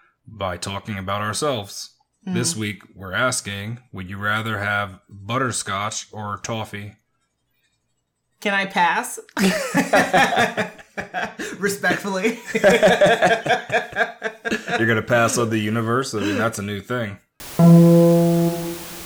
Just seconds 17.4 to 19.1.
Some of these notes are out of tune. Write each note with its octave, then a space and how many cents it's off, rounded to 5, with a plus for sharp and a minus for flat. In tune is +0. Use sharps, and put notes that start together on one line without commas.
E3 +45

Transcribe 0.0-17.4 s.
by talking about ourselves. This hmm. week, we're asking Would you rather have butterscotch or toffee? Can I pass? Respectfully. You're going to pass on the universe? I mean, that's a new thing.